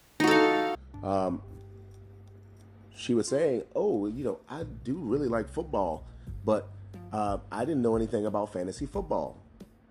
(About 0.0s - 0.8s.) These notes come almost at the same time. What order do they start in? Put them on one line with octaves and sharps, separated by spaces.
D#4 F#4 A4 F5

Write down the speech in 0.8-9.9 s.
Um, she was saying, "Oh, you know, I do really like football, but uh, I didn't know anything about fantasy football.